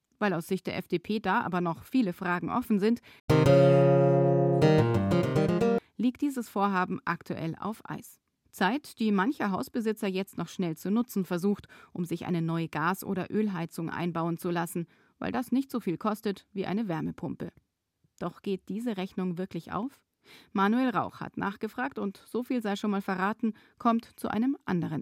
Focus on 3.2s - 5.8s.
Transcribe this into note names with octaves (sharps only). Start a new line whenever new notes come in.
C3 D#3
C#3 F3
D#3 G3
A#2
G2
C#3 F3
C3 D#3
D#3 G3
F3 G#3
G3 A#3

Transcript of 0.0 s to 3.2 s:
Weil aus Sicht der FDP da aber noch viele Fragen offen sind,